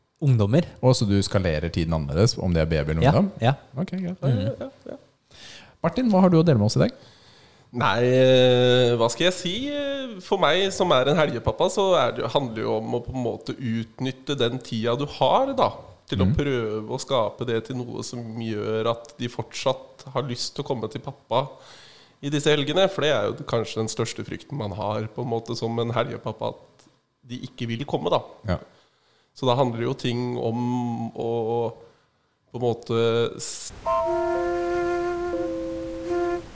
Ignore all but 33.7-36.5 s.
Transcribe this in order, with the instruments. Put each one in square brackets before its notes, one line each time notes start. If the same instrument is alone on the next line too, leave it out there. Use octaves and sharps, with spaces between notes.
[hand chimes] E5 A#5 [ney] C6
[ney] F4
[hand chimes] C5
E4 C5
[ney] F4